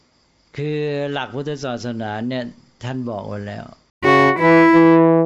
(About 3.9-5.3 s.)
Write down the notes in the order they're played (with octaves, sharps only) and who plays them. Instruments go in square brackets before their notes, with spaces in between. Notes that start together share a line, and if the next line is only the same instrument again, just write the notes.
[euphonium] C#3 [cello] F#4
[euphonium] E3 [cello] E4
[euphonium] E3